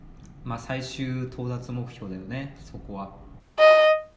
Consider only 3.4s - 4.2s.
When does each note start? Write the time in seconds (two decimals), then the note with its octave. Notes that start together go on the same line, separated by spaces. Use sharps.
3.59 D#5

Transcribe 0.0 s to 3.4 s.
まあ最終到達目標だよねそこは。